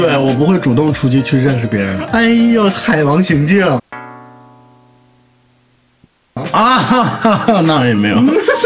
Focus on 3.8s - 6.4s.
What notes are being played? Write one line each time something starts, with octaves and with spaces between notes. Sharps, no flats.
B2 C#4 D4 A4